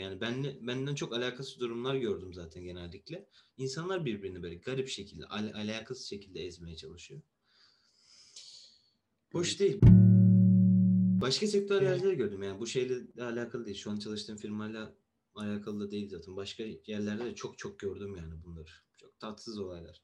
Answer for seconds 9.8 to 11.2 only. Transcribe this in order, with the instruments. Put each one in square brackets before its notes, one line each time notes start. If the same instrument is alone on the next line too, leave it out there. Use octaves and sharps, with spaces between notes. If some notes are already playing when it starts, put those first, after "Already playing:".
[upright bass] A2 F#3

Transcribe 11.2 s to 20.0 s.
Başka sektörlerde de gördüm yani. Bu şeyle de alakalı değil. Şu an çalıştığım firmayla alakalı da değil zaten. Başka yerlerde de çok çok gördüm yani bunları. Çok tatsız olaylar.